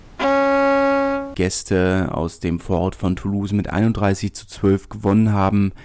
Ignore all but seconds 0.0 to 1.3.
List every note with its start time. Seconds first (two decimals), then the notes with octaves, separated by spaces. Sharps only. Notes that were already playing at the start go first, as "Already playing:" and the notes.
0.19 C#4